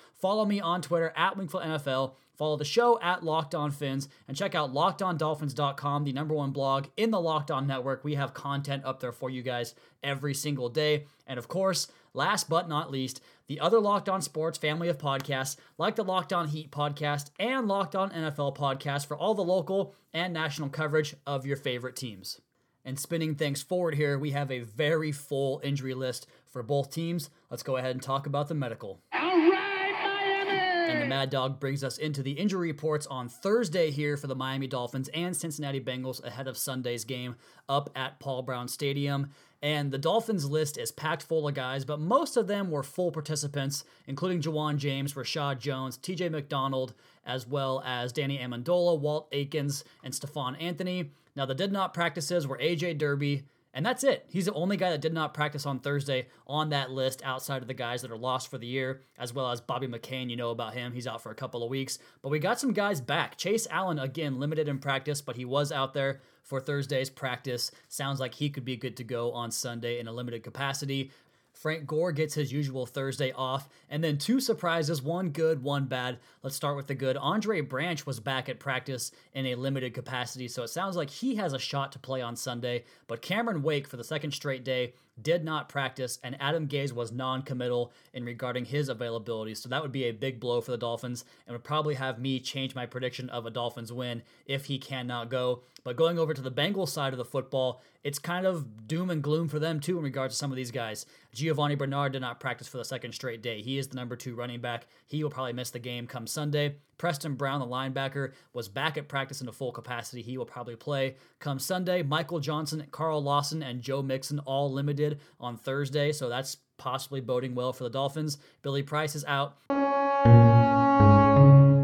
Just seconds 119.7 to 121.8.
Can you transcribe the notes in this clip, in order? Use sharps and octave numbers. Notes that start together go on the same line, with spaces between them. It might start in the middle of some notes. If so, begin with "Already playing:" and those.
Already playing: C#4
A#2
G#2
C#3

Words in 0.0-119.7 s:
Follow me on Twitter at Wingfield NFL. Follow the show at Locked On Fins and check out lockedondolphins.com, the number one blog in the Locked On Network. We have content up there for you guys every single day. And of course, last but not least, the other Locked On Sports family of podcasts, like the Locked On Heat podcast and Locked On NFL podcast for all the local and national coverage of your favorite teams. And spinning things forward here, we have a very full injury list for both teams. Let's go ahead and talk about the medical. And the Mad Dog brings us into the injury reports on Thursday here for the Miami Dolphins and Cincinnati Bengals ahead of Sunday's game up at Paul Brown Stadium. And the Dolphins list is packed full of guys, but most of them were full participants, including Ja'Wuan James, Reshad Jones, TJ McDonald, as well as Danny Amendola, Walt Aikens, and Stephone Anthony. Now, the did not practices were AJ Derby, and that's it. He's the only guy that did not practice on Thursday on that list outside of the guys that are lost for the year, as well as Bobby McCain. You know about him. He's out for a couple of weeks. But we got some guys back. Chase Allen, again, limited in practice, but he was out there for Thursday's practice. Sounds like he could be good to go on Sunday in a limited capacity. Frank Gore gets his usual Thursday off, and then two surprises, one good, one bad. Let's start with the good. Andre Branch was back at practice in a limited capacity, so it sounds like he has a shot to play on Sunday. But Cameron Wake, for the second straight day, did not practice, and Adam Gase was non committal in regarding his availability. So that would be a big blow for the Dolphins and would probably have me change my prediction of a Dolphins win if he cannot go. But going over to the Bengals side of the football, it's kind of doom and gloom for them too in regards to some of these guys. Giovani Bernard did not practice for the second straight day. He is the number two running back. He will probably miss the game come Sunday. Preston Brown, the linebacker, was back at practice in a full capacity. He will probably play come Sunday. Michael Johnson, Carl Lawson, and Joe Mixon all limited on Thursday, so that's possibly boding well for the Dolphins. Billy Price is out.